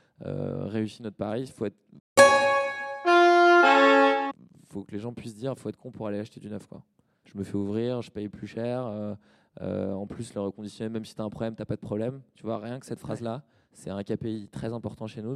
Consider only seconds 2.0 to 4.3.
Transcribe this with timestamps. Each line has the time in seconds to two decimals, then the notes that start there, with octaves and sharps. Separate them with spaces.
2.17 C#5 G#5
3.06 F4
3.63 C#4 A4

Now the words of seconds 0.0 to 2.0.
euh, réussi notre pari, il faut,